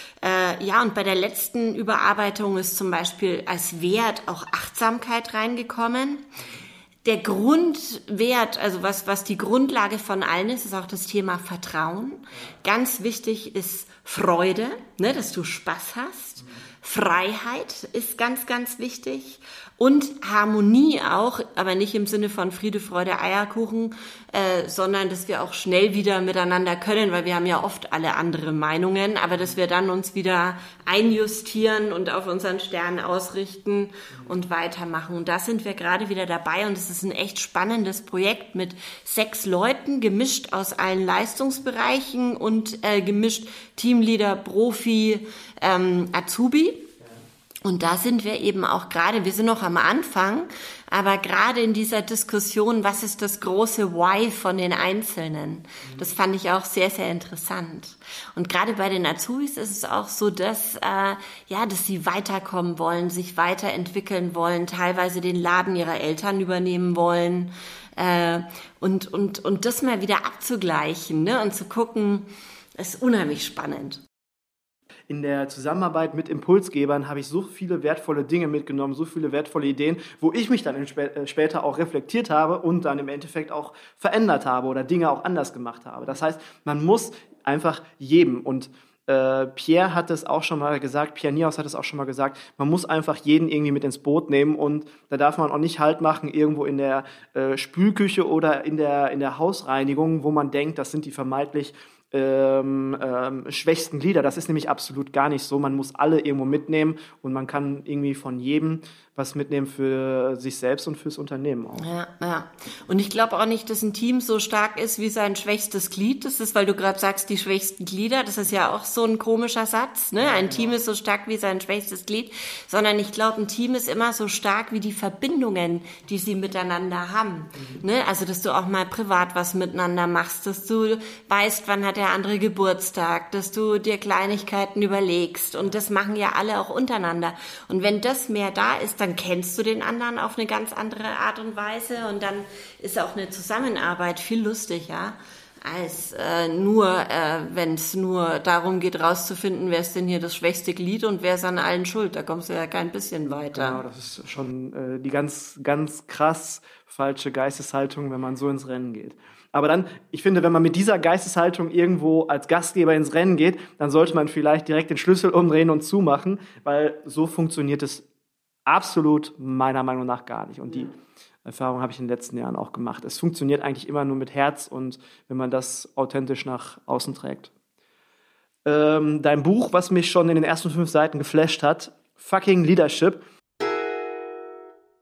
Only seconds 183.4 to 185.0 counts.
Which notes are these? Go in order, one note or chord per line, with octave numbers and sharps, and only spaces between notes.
E4 F#4 G#4 A#4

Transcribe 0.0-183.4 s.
Äh, ja, und bei der letzten Überarbeitung ist zum Beispiel als Wert auch Achtsamkeit reingekommen der Grundwert, also was, was die Grundlage von allen ist, ist auch das Thema Vertrauen. Ganz wichtig ist Freude, ne, dass du Spaß hast. Freiheit ist ganz, ganz wichtig und Harmonie auch, aber nicht im Sinne von Friede, Freude, Eierkuchen, äh, sondern dass wir auch schnell wieder miteinander können, weil wir haben ja oft alle andere Meinungen, aber dass wir dann uns wieder einjustieren und auf unseren Stern ausrichten und weitermachen. Und da sind wir gerade wieder dabei und es ist ein echt spannendes Projekt mit sechs Leuten, gemischt aus allen Leistungsbereichen und äh, gemischt Teamleader, Profi, ähm, Azubi. Und da sind wir eben auch gerade, wir sind noch am Anfang, aber gerade in dieser Diskussion, was ist das große Why von den Einzelnen? Das fand ich auch sehr, sehr interessant. Und gerade bei den Azubis ist es auch so, dass, äh, ja, dass sie weiterkommen wollen, sich weiterentwickeln wollen, teilweise den Laden ihrer Eltern übernehmen wollen. Äh, und, und, und das mal wieder abzugleichen ne? und zu gucken, ist unheimlich spannend in der Zusammenarbeit mit Impulsgebern habe ich so viele wertvolle Dinge mitgenommen, so viele wertvolle Ideen, wo ich mich dann äh, später auch reflektiert habe und dann im Endeffekt auch verändert habe oder Dinge auch anders gemacht habe. Das heißt, man muss einfach jedem und äh, Pierre hat es auch schon mal gesagt, Pierre Niaus hat es auch schon mal gesagt, man muss einfach jeden irgendwie mit ins Boot nehmen und da darf man auch nicht Halt machen irgendwo in der äh, Spülküche oder in der, in der Hausreinigung, wo man denkt, das sind die vermeintlich ähm, ähm, schwächsten Glieder. Das ist nämlich absolut gar nicht so. Man muss alle irgendwo mitnehmen und man kann irgendwie von jedem was mitnehmen für sich selbst und fürs Unternehmen auch. Ja, ja. Und ich glaube auch nicht, dass ein Team so stark ist wie sein schwächstes Glied. Das ist, weil du gerade sagst, die schwächsten Glieder. Das ist ja auch so ein komischer Satz. Ne? Ein genau. Team ist so stark wie sein schwächstes Glied. Sondern ich glaube, ein Team ist immer so stark wie die Verbindungen, die sie miteinander haben. Mhm. Ne? Also, dass du auch mal privat was miteinander machst, dass du weißt, wann hat der andere Geburtstag, dass du dir Kleinigkeiten überlegst. Und das machen ja alle auch untereinander. Und wenn das mehr da ist, dann kennst du den anderen auf eine ganz andere Art und Weise und dann ist auch eine Zusammenarbeit viel lustiger als äh, nur, äh, wenn es nur darum geht, rauszufinden, wer ist denn hier das schwächste Glied und wer ist an allen schuld. Da kommst du ja kein bisschen weiter. Genau, das ist schon äh, die ganz, ganz krass falsche Geisteshaltung, wenn man so ins Rennen geht. Aber dann, ich finde, wenn man mit dieser Geisteshaltung irgendwo als Gastgeber ins Rennen geht, dann sollte man vielleicht direkt den Schlüssel umdrehen und zumachen, weil so funktioniert es absolut meiner Meinung nach gar nicht. Und die Erfahrung habe ich in den letzten Jahren auch gemacht. Es funktioniert eigentlich immer nur mit Herz und wenn man das authentisch nach außen trägt. Ähm, dein Buch, was mich schon in den ersten fünf Seiten geflasht hat, Fucking Leadership.